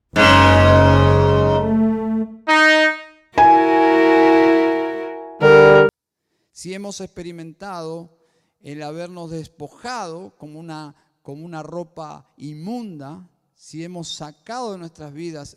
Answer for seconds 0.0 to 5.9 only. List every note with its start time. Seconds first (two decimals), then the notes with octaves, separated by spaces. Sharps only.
0.16 F#1 G#2 C#3
1.50 A3
2.48 D#4
3.38 E4 F#4 A#4 G#5
5.42 D3 G3 A#4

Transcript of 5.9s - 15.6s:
Si hemos experimentado el habernos despojado como una, como una ropa inmunda, si hemos sacado de nuestras vidas